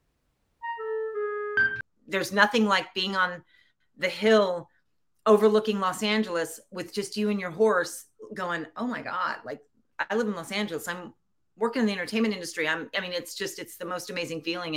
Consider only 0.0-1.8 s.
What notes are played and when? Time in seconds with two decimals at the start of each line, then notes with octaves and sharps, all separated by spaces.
0.63 A#5
0.79 A4
1.15 G#4
1.57 G6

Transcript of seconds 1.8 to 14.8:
there's nothing like being on the hill overlooking los angeles with just you and your horse going oh my god like i live in los angeles i'm working in the entertainment industry i'm i mean it's just it's the most amazing feeling